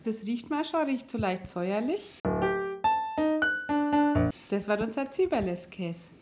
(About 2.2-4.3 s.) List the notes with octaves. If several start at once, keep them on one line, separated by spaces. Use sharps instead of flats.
D1
G4
A5
D#4
F#6
D4
D4
A#1